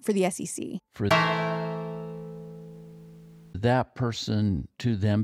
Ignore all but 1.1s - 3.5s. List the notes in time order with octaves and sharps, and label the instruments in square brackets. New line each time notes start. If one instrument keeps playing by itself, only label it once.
[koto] E3 A3 A#4 C5 E5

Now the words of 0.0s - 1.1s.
for the SEC. For